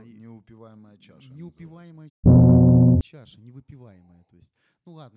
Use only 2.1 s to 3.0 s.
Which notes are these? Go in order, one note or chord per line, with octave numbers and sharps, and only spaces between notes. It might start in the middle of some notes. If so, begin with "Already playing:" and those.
F2 B2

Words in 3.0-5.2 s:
чаша, невыпиваемая. То есть, ну ладно,